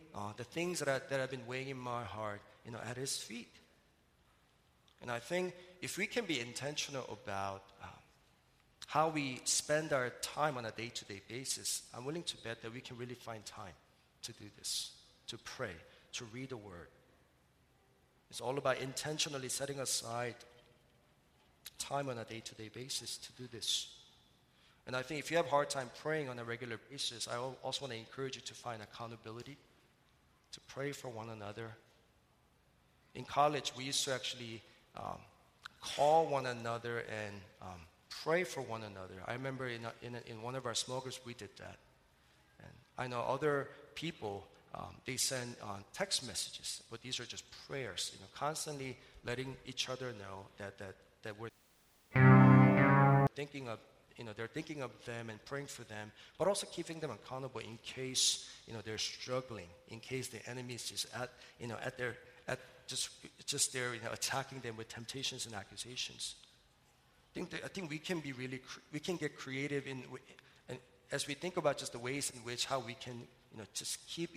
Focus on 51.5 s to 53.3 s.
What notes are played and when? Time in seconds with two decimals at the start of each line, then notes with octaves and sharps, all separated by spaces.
52.15 G2 C3 D4
52.77 C#3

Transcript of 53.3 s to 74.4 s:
thinking of, you know, they're thinking of them and praying for them, but also keeping them accountable in case, you know, they're struggling, in case the enemy is just at, you know, at their, at just, just there, you know, attacking them with temptations and accusations I think that, I think we can be really we can get creative in and as we think about just the ways in which how we can you know just keep